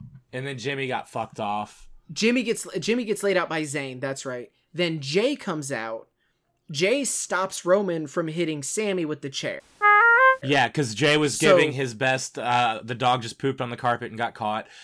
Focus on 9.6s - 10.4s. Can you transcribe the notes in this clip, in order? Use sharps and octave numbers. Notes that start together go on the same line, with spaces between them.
G#4
A#4
C5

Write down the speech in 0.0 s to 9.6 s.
and then Jimmy got fucked off. Jimmy gets Jimmy gets laid out by Zayn. That's right. Then Jey comes out. Jey stops Roman from hitting Sami with the chair.